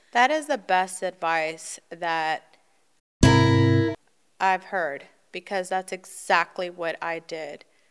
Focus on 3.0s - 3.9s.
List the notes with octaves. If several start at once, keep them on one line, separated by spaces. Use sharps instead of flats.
G#2 C3 C4 E4 A#4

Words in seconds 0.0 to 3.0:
That is the best advice that